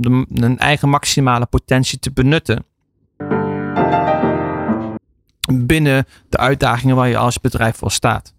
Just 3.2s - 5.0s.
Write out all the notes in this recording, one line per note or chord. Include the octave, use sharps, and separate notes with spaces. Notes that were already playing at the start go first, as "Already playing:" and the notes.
Already playing: G2 D3
G2 D3
F2 C3 D#3 F5 A5
F5 A5
D#5 G5
F2 C3 D#3
A2